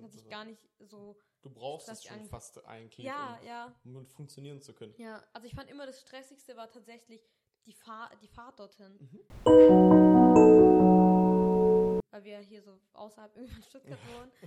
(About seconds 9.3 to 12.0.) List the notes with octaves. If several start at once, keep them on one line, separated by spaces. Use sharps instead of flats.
D#4 B4
F#3
D#4
B3
D#4 A4
F#4
F#3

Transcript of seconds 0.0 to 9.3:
Hat sich Also, gar nicht so. du brauchst es schon fast eigentlich, Ja, ja. um, um funktionieren zu können. Ja, also ich fand immer das Stressigste war tatsächlich die, Fahr die Fahrt dorthin, Mhm.